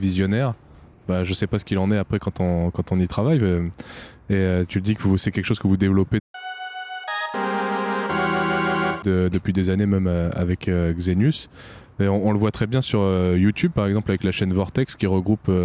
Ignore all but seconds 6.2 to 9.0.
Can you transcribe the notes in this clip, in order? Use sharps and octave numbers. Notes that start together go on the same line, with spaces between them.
F#5
D#5 G#5 A#5
G3 G#3 A#3 C4
E2 G3 F#4 C#5 C6 F6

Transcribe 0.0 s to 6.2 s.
visionnaire. Bah, je sais pas ce qu'il en est après quand on, quand on y travaille. Et euh, tu dis que c'est quelque chose que vous développez